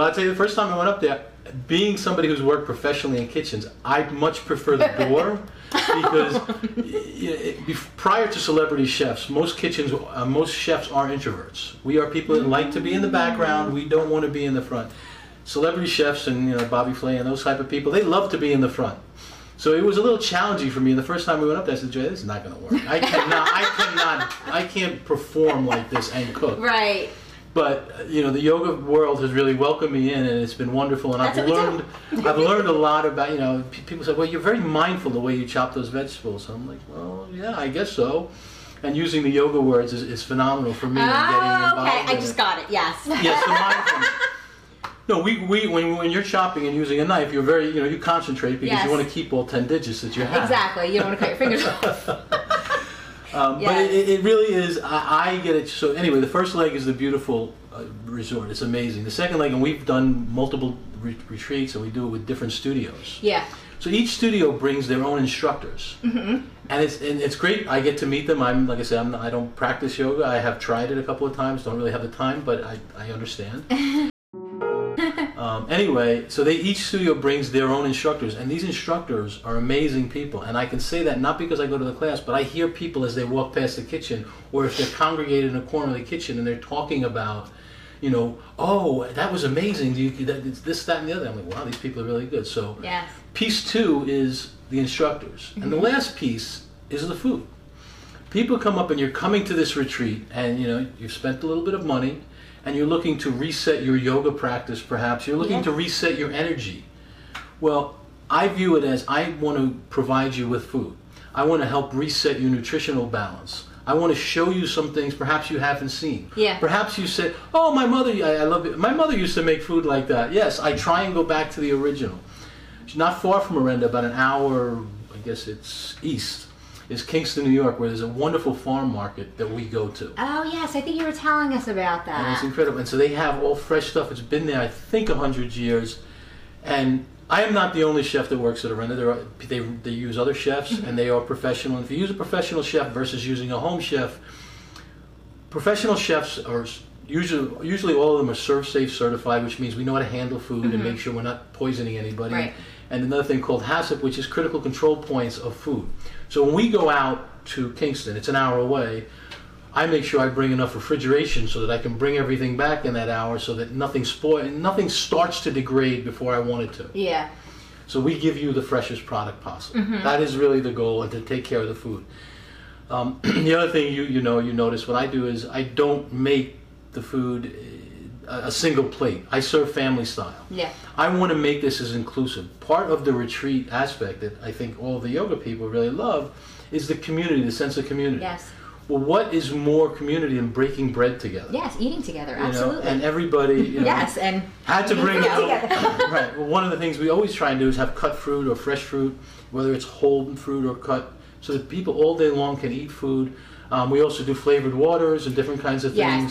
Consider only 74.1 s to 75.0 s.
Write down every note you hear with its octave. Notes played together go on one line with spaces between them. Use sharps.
F#3
F#3
G#4 A#4
B2